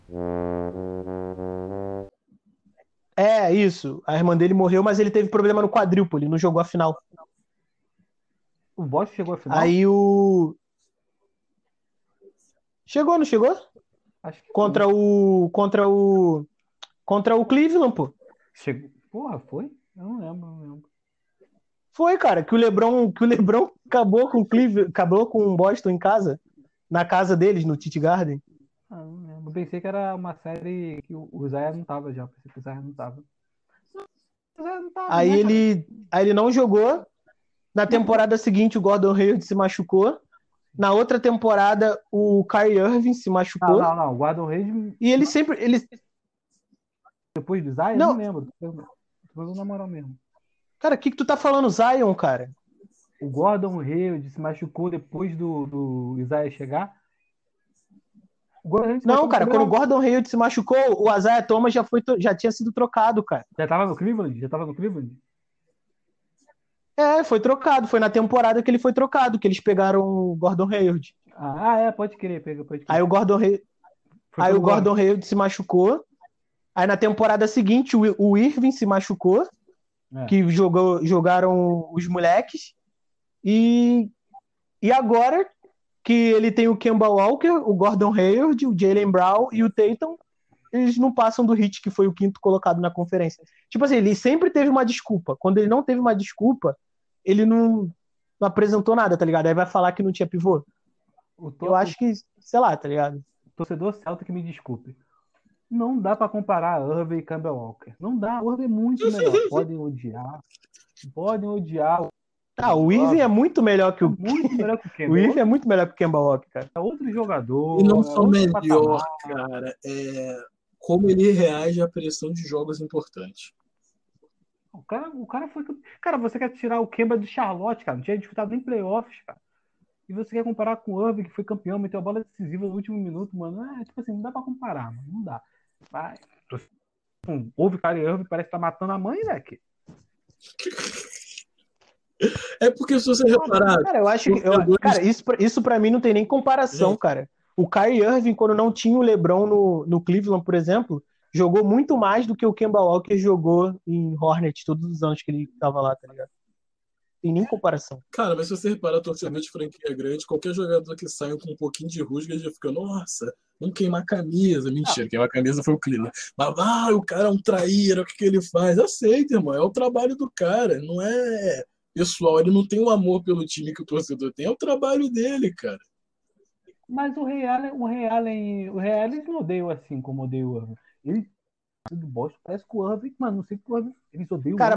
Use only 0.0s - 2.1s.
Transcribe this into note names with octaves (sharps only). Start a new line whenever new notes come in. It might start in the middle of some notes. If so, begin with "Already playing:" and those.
F2
F#2
F#2
F#2
G2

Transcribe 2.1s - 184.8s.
É, isso. A irmã dele morreu, mas ele teve problema no quadrúpolo, ele não jogou a final. O Boston chegou à final? Aí o. Chegou, não chegou? Acho que Contra o. Contra o. Contra o Cleveland, pô. Chegou. Porra, foi? Eu não lembro, não lembro. Foi, cara, que o LeBron, que o LeBron acabou com o Cleveland, acabou com o Boston em casa, na casa deles, no Tite Garden. Ah, não lembro. Eu pensei que era uma série que o Zaya não tava já. Pensei que o Zaya não tava. Zaya não tava, Aí né, cara? ele, aí ele não jogou. Na temporada seguinte, o Gordon Hayward se machucou. Na outra temporada, o Kyrie Irving se Não, machucou. não, não. O Gordon Hayward, E ele sempre, ele, depois do Zaya, Não. eu não lembro. Falando na moral mesmo. cara, o que que tu tá falando, Zion, cara? O Gordon Hayward se machucou depois do, do Isaiah chegar. Não, cara, quando o Gordon Hayward se machucou, o Isaiah Thomas já foi, já tinha sido trocado, cara. Já tava no Cleveland? Já tava no Cleveland? É, foi trocado. Foi na temporada que ele foi trocado, que eles pegaram o Gordon Hayward. Ah, é, pode querer, pega, pode querer. Aí o Gordon Hayward, aí o Gordon Hayward se machucou. Aí na temporada seguinte o, o Irving se machucou, É. que jogou, jogaram os moleques. E, e agora que ele tem o Kemba Walker, o Gordon Hayward, o Jalen Brown e o Tatum, eles não passam do Hit, que foi o quinto colocado na conferência. Tipo assim, ele sempre teve uma desculpa. Quando ele não teve uma desculpa, ele não, não apresentou nada, tá ligado? Aí vai falar que não tinha pivô. O to- Eu acho que, sei lá, tá ligado? o torcedor Celta que me desculpe. Não dá pra comparar Irving e Campbell Walker. Não dá. O Irving é muito melhor. Podem odiar. Podem odiar. Ah, o Irving é muito melhor que o. Muito melhor que o O Campbell. Irving é muito melhor que o Kemba Walker, cara. É outro jogador. E não é só melhor, patamar. cara, é como ele reage à pressão de jogos importantes. O cara, o cara foi. Cara, você quer tirar o Kemba do Charlotte, cara. Não tinha disputado nem playoffs, cara. E você quer comparar com o Irving, que foi campeão, meteu a bola decisiva no último minuto, mano. É, tipo assim, não dá pra comparar, mano. Não dá. Vai. Um, Houve cara Irving, parece que tá matando a mãe, né? Que... É porque se você reparar, Cara, eu acho que. eu- cara, isso, pra- isso pra mim não tem nem comparação, Gente. cara. O Kyrie Irving, quando não tinha o LeBron no, no Cleveland, por exemplo, jogou muito mais do que o Kemba Walker jogou em Hornets todos os anos que ele tava lá, tá ligado? Tem nem comparação. cara, mas se você reparar, torcedor de franquia grande, qualquer jogador que saia com um pouquinho de rusga já fica, nossa, vamos queimar a camisa. Mentira, queimar a camisa foi o Cleveland. Mas, ah, o cara é um traíra, o que, que ele faz? Aceita, irmão, é o trabalho do cara, não é pessoal, ele não tem o amor pelo time que o torcedor tem, é o trabalho dele, cara. Mas o Ray Allen, o Ray Allen, o Ray Allen não odeia assim como odeia o Irving. Ele do Boston parece que o Irving, mano, não sei que o Irving, eles odeiam Cara,